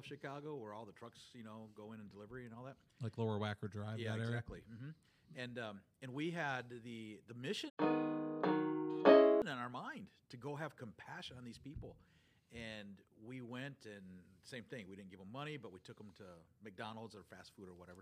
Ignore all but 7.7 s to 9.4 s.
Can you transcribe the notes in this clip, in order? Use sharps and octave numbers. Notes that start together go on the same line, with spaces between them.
D#3 G#3 B3
D#3 F#3
G#3 C#4 E4 A4 D#5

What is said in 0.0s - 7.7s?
of Chicago, where all the trucks, you know, go in and delivery and all that. Like Lower Wacker Drive. Yeah, that area? Yeah, exactly. hmm And um, and we had the the mission